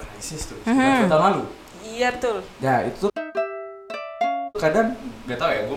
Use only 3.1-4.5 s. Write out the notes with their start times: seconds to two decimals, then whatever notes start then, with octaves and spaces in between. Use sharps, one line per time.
3.16 D#4 E5
3.35 G4 E5
3.90 D5 E5
4.21 C#4 F5